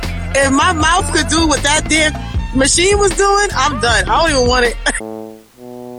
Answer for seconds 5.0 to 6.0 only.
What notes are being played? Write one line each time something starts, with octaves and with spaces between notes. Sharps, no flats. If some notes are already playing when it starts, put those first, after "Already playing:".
Already playing: A2
B2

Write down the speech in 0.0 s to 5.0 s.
If my mouth could do what that damn machine was doing, I'm done. I don't even want it.